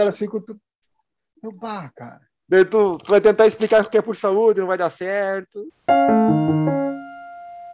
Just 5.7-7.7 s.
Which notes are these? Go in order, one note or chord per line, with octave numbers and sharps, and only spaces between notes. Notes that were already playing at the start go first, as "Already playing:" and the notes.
C#4 F5
A3
D#3
D#3
C#4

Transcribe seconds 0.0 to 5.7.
elas ficam. Tu... Eu, bah, cara. Daí tu, tu vai tentar explicar que é por saúde, não vai dar certo.